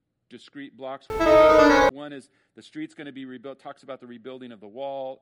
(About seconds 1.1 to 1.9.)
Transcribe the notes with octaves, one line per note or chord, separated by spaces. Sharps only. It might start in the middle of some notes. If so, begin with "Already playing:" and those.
Already playing: A4
E4
D#4 A4
A#4
D#4 B4
D4
C#4 C5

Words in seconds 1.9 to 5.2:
One is the street's going to be rebuilt, talks about the rebuilding of the wall